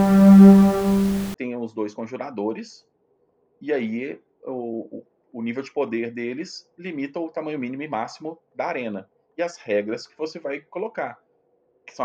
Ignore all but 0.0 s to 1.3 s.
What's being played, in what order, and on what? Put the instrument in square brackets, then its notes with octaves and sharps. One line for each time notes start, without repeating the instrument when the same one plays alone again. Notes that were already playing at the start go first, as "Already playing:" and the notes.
Already playing: [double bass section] G3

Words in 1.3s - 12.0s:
tenha os dois conjuradores, e aí o, o nível de poder deles limita o tamanho mínimo e máximo da arena. E as regras que você vai colocar, que são